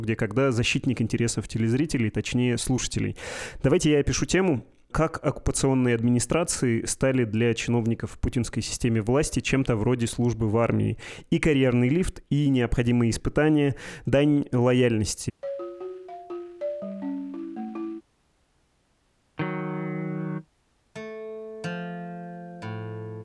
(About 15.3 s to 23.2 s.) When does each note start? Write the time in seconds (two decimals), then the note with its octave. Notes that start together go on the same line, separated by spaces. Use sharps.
15.43 C#5
15.59 F4
15.81 F#4
16.08 F5
16.30 F4
16.61 D5
16.82 G3
17.02 C#4
17.34 E4
17.56 A3
17.75 E4
19.39 D#3 F#3
20.96 A3
21.64 F3
22.62 A2